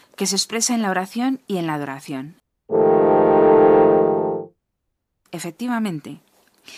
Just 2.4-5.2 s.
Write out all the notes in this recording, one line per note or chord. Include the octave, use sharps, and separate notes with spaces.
G#2 D#3 F3 A3 G4 A4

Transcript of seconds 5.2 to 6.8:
Efectivamente,